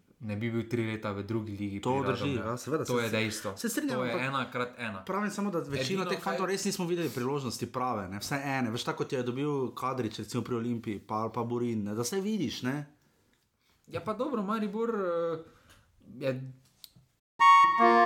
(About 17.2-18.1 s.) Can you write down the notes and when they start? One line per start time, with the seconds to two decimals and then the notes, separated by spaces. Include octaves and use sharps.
17.40 A#5 C#6
17.80 A#3 F4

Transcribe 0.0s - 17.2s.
ne bi bil tri leta v drugi ligi. To drži, Radomlju. ja, seveda, To se- je dejstvo. se strinjam, To je ena krat ena. Pravim samo, da večino Edino, teh fantov res nismo videli priložnosti prave, ne? vsaj ene. Veš tako, kot je dobil Kadrič, recimo pri Olimpiji, pa, pa Burin, ne? da se vidiš. Ne? Ja, pa dobro, Maribor eh, je.